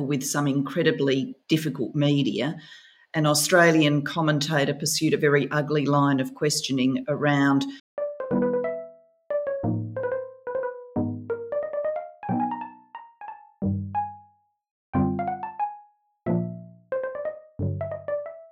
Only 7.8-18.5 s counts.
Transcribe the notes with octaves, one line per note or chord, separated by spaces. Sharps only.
D5
C5
D#3 G3 B3 E4 B4
B4
B4
E5
D5
C#5
A2 F3 A#3 D#4
C5
B4
C5
B4
C5
B4
G#2 D#3 G#3 B3 D#4
A#4
D5
D#5
D5
D#5
F5
G#5
B2 F#3 B3 D#4 G5
G#5
A#5
A5
A#5
G#5
A5
G2 D#3 G3
G#5
F#2 D3 G3 C4 F4 G5
F5
F#5
A5
G#5
A#2 F3 A#3 D4 E5
C5
C5
D5
D#5
G2 D3 F#3
E5
D#5
D5
E5